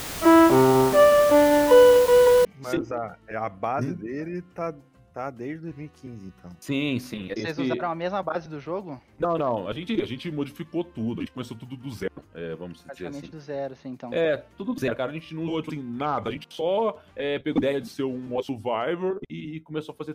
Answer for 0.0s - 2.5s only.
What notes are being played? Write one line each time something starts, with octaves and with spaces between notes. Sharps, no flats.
E4
C3
D5
D4
B4
B4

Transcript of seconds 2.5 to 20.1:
mas a, a base hum. dele tá tá desde 2015, então. Sim, sim. Vocês Esse... usaram a mesma base do jogo? Não, não. A gente, a gente modificou tudo. A gente começou tudo do zero. É, vamos dizer assim. do zero, assim, então. É, tudo do zero, cara. A gente não usou assim, nada. A gente só é, pegou a ideia de ser um Survivor e começou a fazer